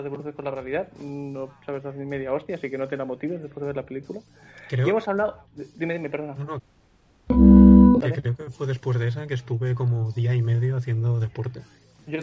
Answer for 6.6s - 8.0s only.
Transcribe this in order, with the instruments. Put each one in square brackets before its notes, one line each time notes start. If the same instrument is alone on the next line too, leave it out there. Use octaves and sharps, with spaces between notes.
[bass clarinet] C2 [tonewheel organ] B3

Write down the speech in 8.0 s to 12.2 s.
que creo que fue después de esa que estuve como día y medio haciendo deporte. Yo